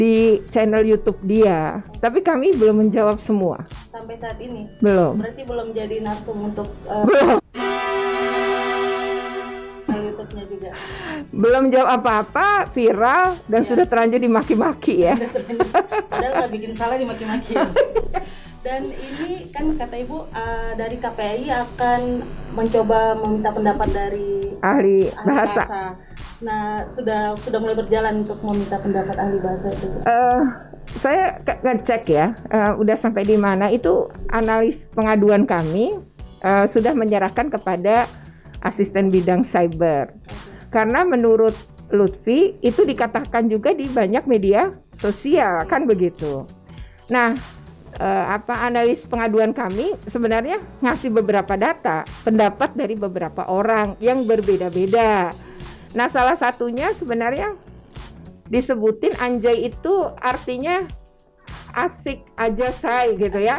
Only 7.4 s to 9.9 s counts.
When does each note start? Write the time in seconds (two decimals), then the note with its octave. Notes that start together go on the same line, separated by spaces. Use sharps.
7.57 B3 G4 E5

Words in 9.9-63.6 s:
channel YouTube-nya juga. Belum menjawab apa-apa, viral dan Iya. sudah terlanjur dimaki-maki ya. Padahal nggak bikin salah dimaki-maki. Dan ini kan kata Ibu uh, dari KPI akan mencoba meminta pendapat dari ahli, ahli bahasa. bahasa. Nah, sudah sudah mulai berjalan untuk meminta pendapat ahli bahasa itu. Uh, saya ngecek ya, uh, udah sampai di mana itu analis pengaduan kami uh, sudah menyerahkan kepada asisten bidang cyber. Karena menurut Lutfi itu dikatakan juga di banyak media sosial kan begitu. Nah, eh, apa analis pengaduan kami sebenarnya ngasih beberapa data, pendapat dari beberapa orang yang berbeda-beda. Nah, salah satunya sebenarnya disebutin anjay itu artinya asik aja say gitu ya.